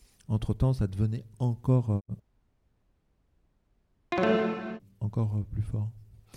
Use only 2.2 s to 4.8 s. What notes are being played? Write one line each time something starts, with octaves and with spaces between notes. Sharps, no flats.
F4
F#3
A3